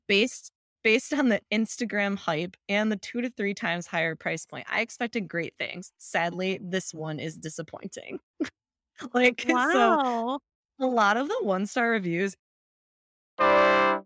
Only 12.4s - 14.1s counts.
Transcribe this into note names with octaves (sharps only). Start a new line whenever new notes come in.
G3 D4 E4 C5 D5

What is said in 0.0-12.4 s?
based based on the Instagram hype and the two to three times higher price point. I expected great things. Sadly, this one is disappointing. like wow. so a lot of the one star reviews,